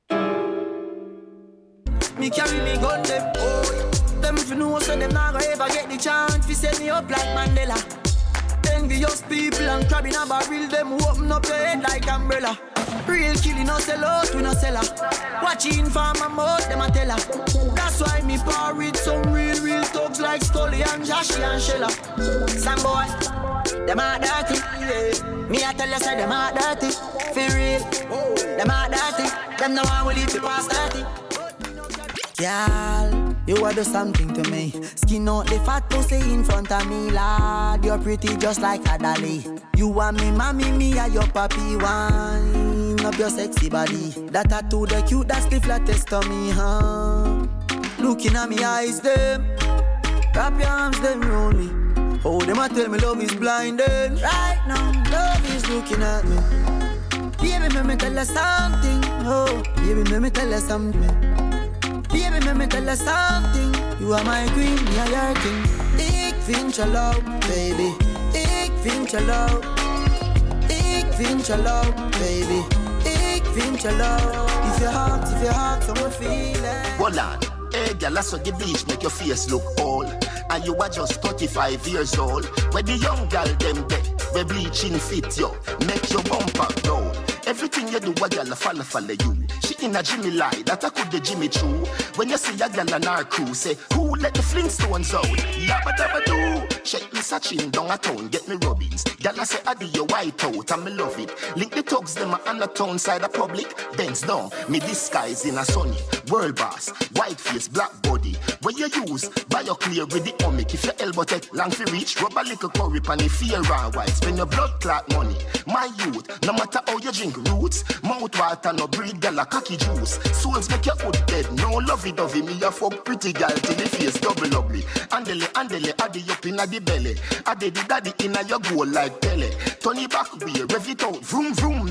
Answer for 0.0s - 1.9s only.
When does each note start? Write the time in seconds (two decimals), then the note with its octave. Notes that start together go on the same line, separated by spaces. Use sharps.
0.10 G3 E4 F4 G#4 E5